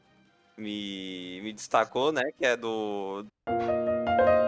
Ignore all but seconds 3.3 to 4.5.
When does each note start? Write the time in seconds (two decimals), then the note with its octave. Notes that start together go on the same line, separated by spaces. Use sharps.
3.47 A#2 A#3 F5
3.68 D#5
3.87 D#5
4.07 F5
4.19 C5
4.27 D#5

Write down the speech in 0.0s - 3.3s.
Me, me destacou, né? Que é do.